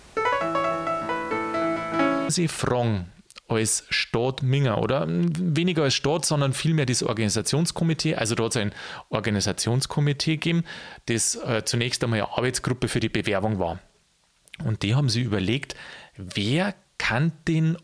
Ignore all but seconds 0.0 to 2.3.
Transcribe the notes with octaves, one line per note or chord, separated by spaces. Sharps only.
A4
B4
C#5
E3 E5
C#5
E5
E3
E5
A2
B4
A2 A4
E4
E3
E4
E3 E4
C#4